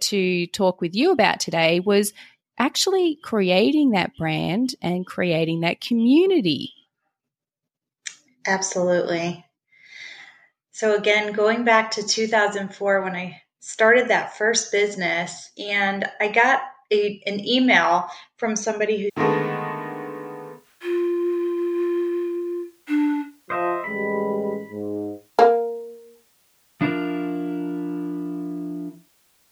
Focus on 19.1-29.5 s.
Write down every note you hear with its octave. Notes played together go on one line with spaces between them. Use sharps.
D3 D#3 G#3 A3 B3
F4
D4
F3 C5 D#5 E5
A1 G3 G#3 B5
G#2
A#3
F3 D4 E4 F4 A#4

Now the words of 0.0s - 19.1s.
to talk with you about today was actually creating that brand and creating that community. Absolutely. So, again, going back to 2004 when I started that first business, and I got a, an email from somebody who